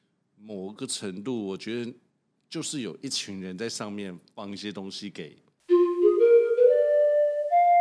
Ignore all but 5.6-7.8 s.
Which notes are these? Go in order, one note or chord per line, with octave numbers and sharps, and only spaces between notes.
F4
G#4
A#4
B4
D5
F5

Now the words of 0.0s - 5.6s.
某个程度，我觉得。就是有一群人在上面放一些东西给